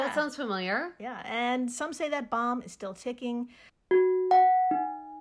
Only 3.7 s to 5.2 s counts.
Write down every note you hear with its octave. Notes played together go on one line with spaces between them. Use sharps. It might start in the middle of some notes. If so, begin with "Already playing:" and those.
F#4
F#5
D#4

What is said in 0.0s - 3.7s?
that sounds familiar. Yeah, and some say that bomb is still ticking.